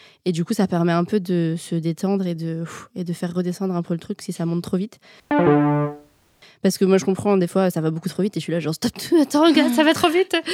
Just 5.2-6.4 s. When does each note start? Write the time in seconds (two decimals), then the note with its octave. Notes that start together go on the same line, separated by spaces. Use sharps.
5.31 D4
5.39 F3
5.47 D3